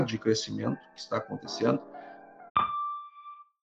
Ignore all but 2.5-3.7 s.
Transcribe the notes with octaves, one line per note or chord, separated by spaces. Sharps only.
D6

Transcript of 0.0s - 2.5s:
de crescimento que está acontecendo,